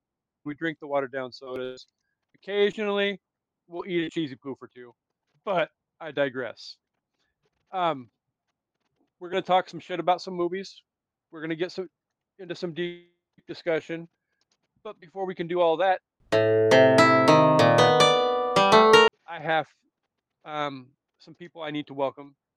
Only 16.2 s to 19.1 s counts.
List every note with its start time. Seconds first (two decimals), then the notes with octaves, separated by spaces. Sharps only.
16.32 A2
16.71 C3
16.98 E4
17.28 D#3
17.59 A#2
17.78 B3
18.00 D5
18.56 G3
18.72 A3
18.93 A#4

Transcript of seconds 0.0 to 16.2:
we drink the watered down sodas. Occasionally, we'll eat a cheesy poof or two. But I digress. Um, we're going to talk some shit about some movies. We're going to get some into some deep discussion. But before we can do all that,